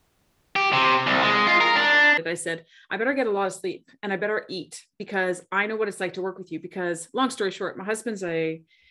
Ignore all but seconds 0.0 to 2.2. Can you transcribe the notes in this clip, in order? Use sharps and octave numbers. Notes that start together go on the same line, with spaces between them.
G4
C3
C2
G#3
F4
A#4
D4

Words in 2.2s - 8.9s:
it, I said, I better get a lot of sleep and I better eat because I know what it's like to work with you. Because long story short, my husband's a